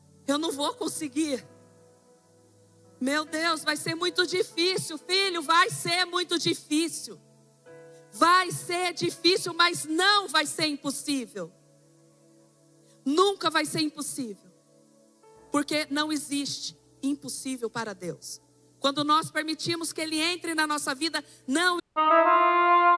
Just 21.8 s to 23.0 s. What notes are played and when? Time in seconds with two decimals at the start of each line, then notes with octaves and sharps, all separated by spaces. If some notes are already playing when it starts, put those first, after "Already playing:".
21.97 D#4
22.10 E4
22.25 F4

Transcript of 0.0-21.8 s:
eu não vou conseguir. Meu Deus, vai ser muito difícil, filho, vai ser muito difícil. Vai ser difícil, mas não vai ser impossível. Nunca vai ser impossível. Porque não existe impossível para Deus. Quando nós permitimos que Ele entre na nossa vida, não